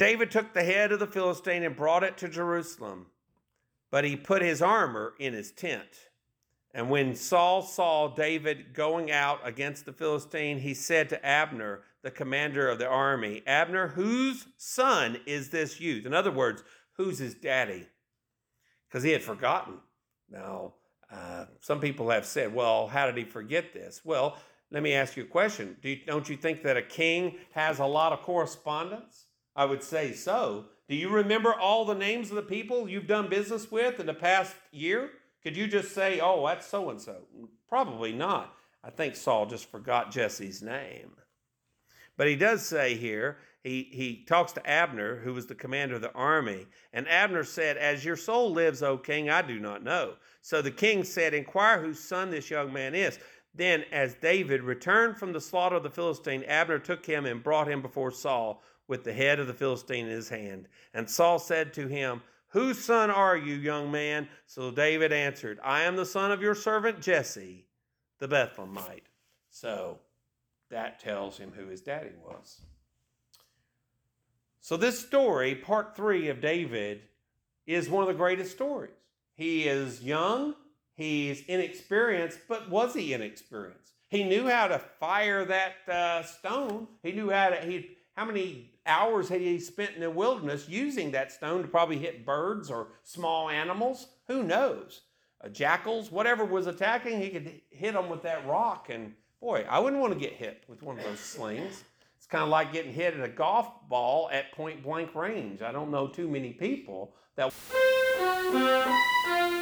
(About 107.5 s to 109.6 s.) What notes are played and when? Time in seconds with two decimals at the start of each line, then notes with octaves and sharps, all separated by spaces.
107.72 C5
108.18 F#4
108.52 C4
108.90 B5
109.27 F4